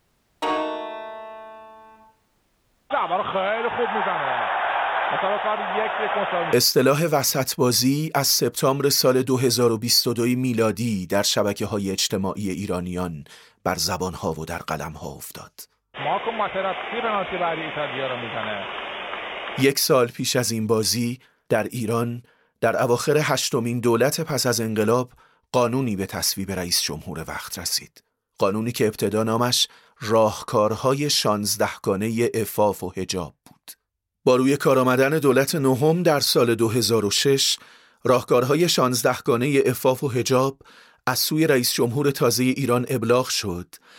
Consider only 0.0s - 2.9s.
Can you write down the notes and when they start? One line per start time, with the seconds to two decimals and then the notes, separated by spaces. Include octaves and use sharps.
0.42 A3 A#3 D#4 F#4